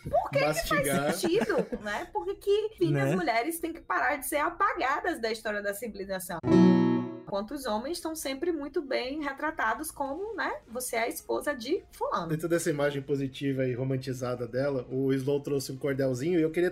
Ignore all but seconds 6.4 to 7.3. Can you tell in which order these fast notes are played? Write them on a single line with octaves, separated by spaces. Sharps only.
B2 E4 F#3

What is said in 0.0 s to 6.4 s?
Por que, que faz sentido, né? Porque que, enfim, Né? Mulheres têm que parar de ser apagadas da história da civilização.